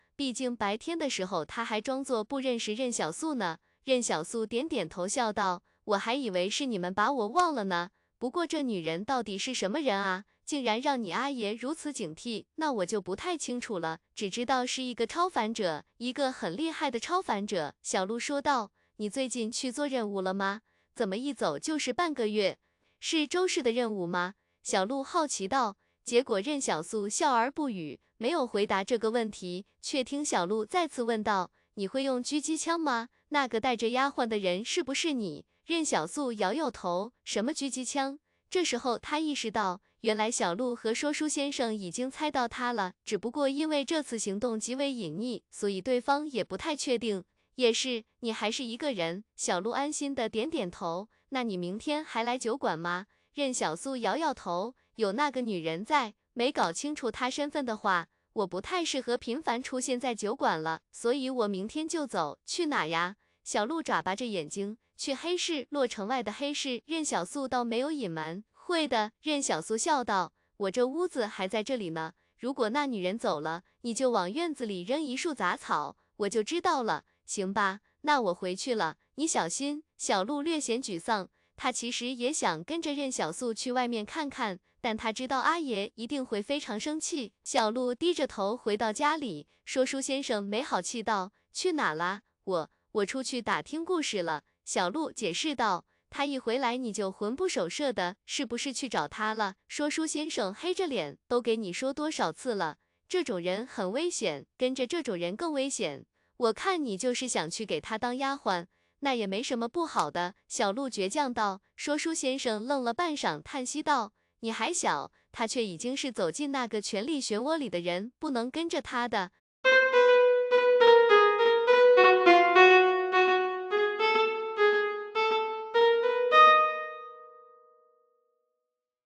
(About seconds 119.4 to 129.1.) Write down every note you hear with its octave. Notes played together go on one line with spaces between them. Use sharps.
C5
B4
B4
A#4
G#4
A#4
B4
F#4
F4
F#4
F#4
G#4
A4
G#4
A4
A#4
B4
D#5